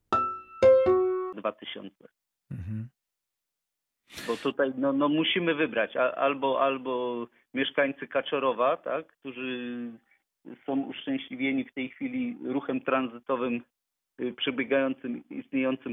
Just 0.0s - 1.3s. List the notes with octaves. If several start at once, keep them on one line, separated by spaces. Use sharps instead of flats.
E6
C5
F#4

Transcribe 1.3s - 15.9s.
2000. Mhm. Bo tutaj no, no musimy wybrać albo, albo mieszkańcy Kaczorowa, tak, którzy są uszczęśliwieni w tej chwili ruchem tranzytowym y, przebiegającym, istniejącym